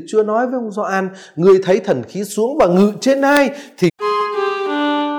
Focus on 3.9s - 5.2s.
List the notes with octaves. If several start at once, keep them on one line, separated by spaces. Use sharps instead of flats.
G#4 C6
G4
D4